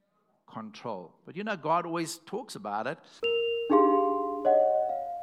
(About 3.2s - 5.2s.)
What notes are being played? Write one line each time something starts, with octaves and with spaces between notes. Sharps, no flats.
A#4 F7
D4 D#4 G4 G#4 F5 C6
C#5 D#5 F#5
F5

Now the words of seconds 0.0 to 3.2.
control. But you know, God always talks about it.